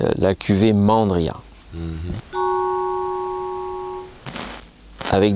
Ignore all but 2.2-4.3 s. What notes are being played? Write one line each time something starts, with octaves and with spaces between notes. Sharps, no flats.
F#4 G#5 A#5 C#6